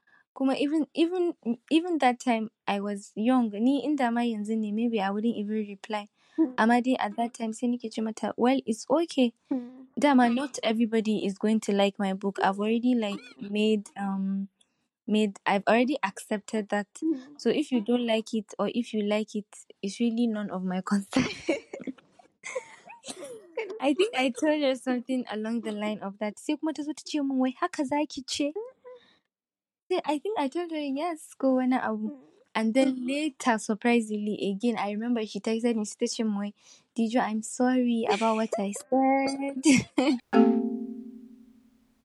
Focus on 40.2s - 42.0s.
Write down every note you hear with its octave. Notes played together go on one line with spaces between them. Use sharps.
A3 A#3 C4 G4 A4 F5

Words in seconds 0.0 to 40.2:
kuma even even even that time I was young ni inda ma yanzu ne maybe I wouldn't even reply. amma dai at that time? Sai nake ce mata well it's okay. Dama not everybody is going to like my book. I've already like made um made I've already accepted that. Mm. so if you don't like it or if you like it it's really none of my concern. I think I told her something along the line of that. Sai kuma ta zo ta ce min wai haka zaki ce I think I told her yes, go wani abu. And then mm-hmm. later, surprisingly, again, I remember she texted me, station boy, Dijo, I'm sorry about what I said.